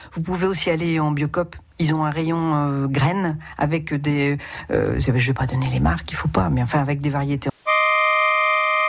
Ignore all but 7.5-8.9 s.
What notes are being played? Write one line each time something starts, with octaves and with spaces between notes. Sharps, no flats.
D#5 C6 D6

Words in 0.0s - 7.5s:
Vous pouvez aussi aller en Biocop. Ils ont un rayon euh, graines avec des. Euh, je vais pas donner les marques, il faut pas, mais enfin avec des variétés